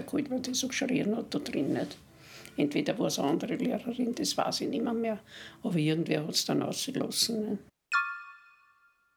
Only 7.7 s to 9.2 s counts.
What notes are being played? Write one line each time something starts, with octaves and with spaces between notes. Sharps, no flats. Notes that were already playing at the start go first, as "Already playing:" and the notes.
C#6 D6 F6 A6 D#7